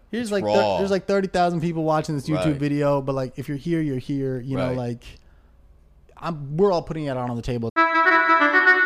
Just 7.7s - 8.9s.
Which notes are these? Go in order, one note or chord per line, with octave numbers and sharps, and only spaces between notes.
E4
E4
F#4
E4
E4
D4
F#4
F#4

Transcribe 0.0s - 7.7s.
here's It's like thir- there's like 30,000 people watching this YouTube Right. video but like if you're here you're here you know like I'm, we're all putting it out on the table.